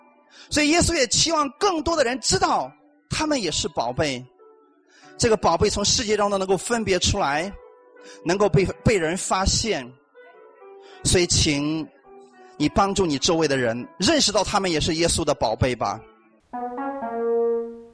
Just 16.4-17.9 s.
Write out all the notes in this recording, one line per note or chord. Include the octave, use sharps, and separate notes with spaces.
B3
C#4
A#3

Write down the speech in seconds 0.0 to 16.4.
所以，耶稣也期望更多的人知道，他们也是宝贝。这个宝贝从世界中都能够分别出来，能够被被人发现。所以，请你帮助你周围的人认识到他们也是耶稣的宝贝吧。